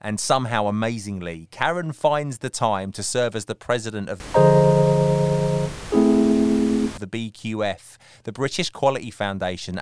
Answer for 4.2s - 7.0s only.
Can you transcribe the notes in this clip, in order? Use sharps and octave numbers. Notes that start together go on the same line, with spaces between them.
D3 F3 G#4 C5 D#5 A#5
A3 C4 E4 G#4